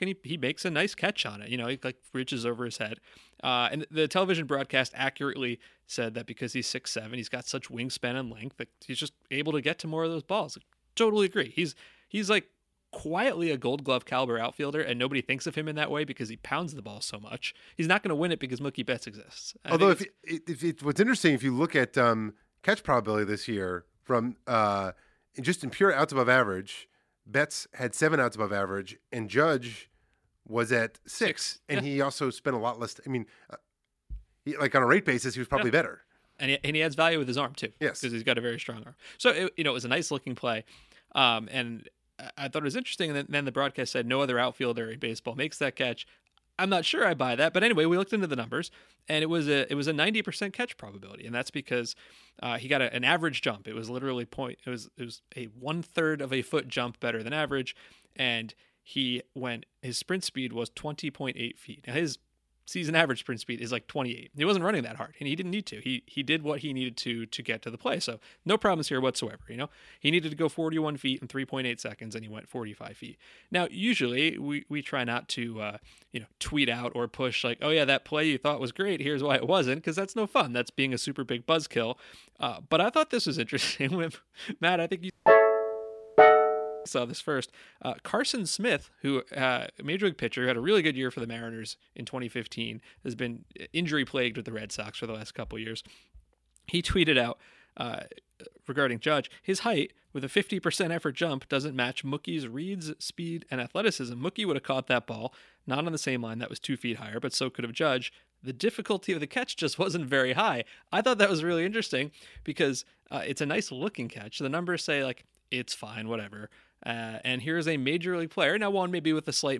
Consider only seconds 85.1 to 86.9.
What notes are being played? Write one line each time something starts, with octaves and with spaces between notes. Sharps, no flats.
A4 C#5 E5 A5
A4 D#5 F#5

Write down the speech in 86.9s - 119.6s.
saw this first. Uh, Carson Smith, who uh, major league pitcher, had a really good year for the Mariners in 2015, has been injury plagued with the Red Sox for the last couple years. He tweeted out uh, regarding Judge, his height with a 50% effort jump doesn't match Mookie's reads, speed, and athleticism. Mookie would have caught that ball, not on the same line that was two feet higher, but so could have Judge. The difficulty of the catch just wasn't very high. I thought that was really interesting because uh, it's a nice looking catch. The numbers say, like, it's fine, whatever. Uh, and here's a major league player. Now, one maybe with a slight